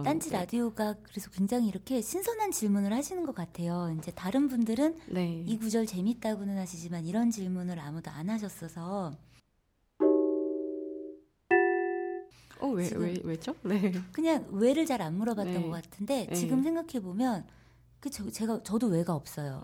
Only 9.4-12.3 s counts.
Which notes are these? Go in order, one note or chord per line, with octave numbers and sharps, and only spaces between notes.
D#4 F#4 G4 A#4 C#5 D#5
F4 G4 F#5 A6 B6 E7